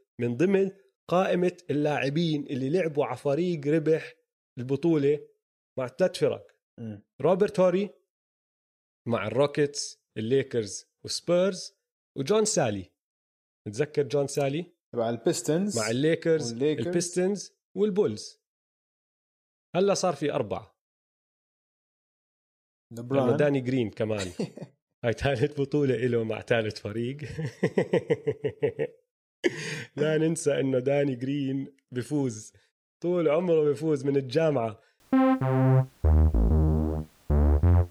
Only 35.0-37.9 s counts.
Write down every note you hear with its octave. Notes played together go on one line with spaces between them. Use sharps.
C4
C3
D#2
A1
D#2
D2
F2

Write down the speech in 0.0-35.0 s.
من ضمن قائمة اللاعبين اللي لعبوا على فريق ربح البطولة مع ثلاث فرق. روبرت هوري مع الروكيتس الليكرز وسبيرز وجون سالي. متذكر جون سالي تبع البيستونز مع الليكرز والليكرز. البيستونز والبولز. هلا صار في أربعة. لأنه لبران داني جرين كمان. هاي ثالث بطولة إله مع ثالث فريق. لا ننسى إنه داني جرين بفوز. طول عمره بفوز من الجامعة.